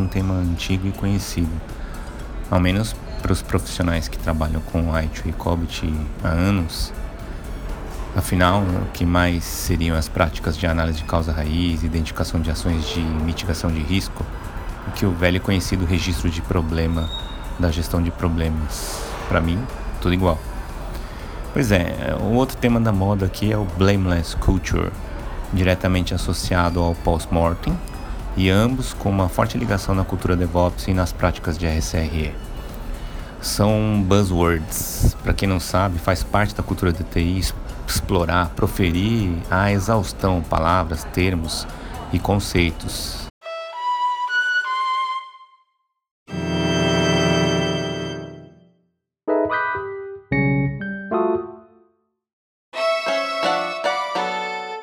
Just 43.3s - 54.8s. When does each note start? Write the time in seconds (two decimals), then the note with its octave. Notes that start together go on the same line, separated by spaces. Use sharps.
43.43 E5
43.75 B5
44.30 F#6
44.67 C6
46.33 F2 B2 D#3 G3 E5 G6
49.28 D#4 G#4 A4 B4 D#5 E5
49.50 B5 D6 D#6 F#6 G6 B6
49.75 G4
50.31 B1 C#3 G3 C#4 A#6 C#7
50.80 G3 G6
51.11 A3 F4 F#4 A4 D#6
52.76 E5 C#6 E6
53.06 C#4 C5
53.43 F3 D4 F#5
53.84 F4 D5 F#5 B5 D6
54.15 F#3 B3 D4 A4